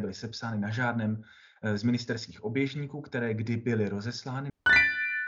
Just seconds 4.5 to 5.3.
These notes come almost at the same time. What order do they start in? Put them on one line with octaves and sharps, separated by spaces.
F#6 A6 B6 D7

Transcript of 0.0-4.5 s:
byly sepsány na žádném z ministerských oběžníků, které kdy byly rozeslány,